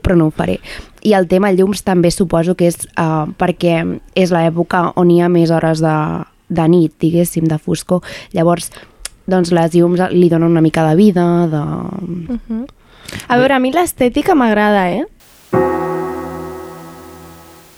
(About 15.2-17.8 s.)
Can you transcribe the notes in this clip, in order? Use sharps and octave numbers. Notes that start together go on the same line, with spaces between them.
E2 C4 F#4